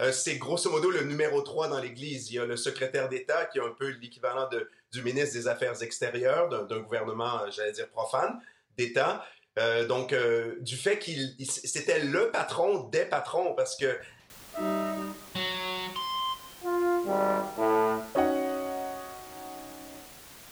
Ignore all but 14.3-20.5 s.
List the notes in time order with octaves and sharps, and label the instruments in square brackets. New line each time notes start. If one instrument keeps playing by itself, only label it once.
[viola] G3 D#4 [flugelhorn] E5
[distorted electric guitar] F#3
C6
[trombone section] F4
G#1 G3
A2
[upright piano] C#4 D#4 F#4 C#5 D#5 F#5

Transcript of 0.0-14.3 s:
euh, c'est grosso modo le numéro 3 dans l'Église. Il y a le secrétaire d'État qui est un peu l'équivalent du ministre des Affaires extérieures d'un gouvernement, j'allais dire, profane d'État. Euh, donc, euh, du fait qu'il c'était le patron des patrons, parce que